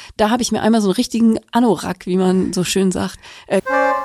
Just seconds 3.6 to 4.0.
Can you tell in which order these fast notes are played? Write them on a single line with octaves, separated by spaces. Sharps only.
C5 C#4 D5